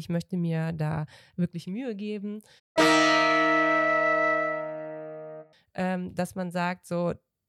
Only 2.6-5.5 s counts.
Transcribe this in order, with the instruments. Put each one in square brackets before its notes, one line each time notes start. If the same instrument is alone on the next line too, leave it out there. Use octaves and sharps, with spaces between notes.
[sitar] D#3 A#3 D#4 [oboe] E5